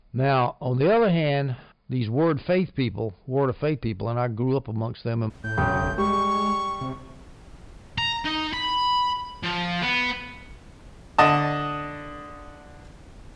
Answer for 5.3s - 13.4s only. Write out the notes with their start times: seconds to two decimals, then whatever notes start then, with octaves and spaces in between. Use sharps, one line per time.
5.44 A2 G6
5.57 E1 C#3 F#3 G5
5.83 G#1
5.98 G3 G#3 C#6
6.81 C3
7.98 A#5
8.25 D#4
8.53 B5
9.43 F3
9.82 B3
11.18 D3 D#5 A5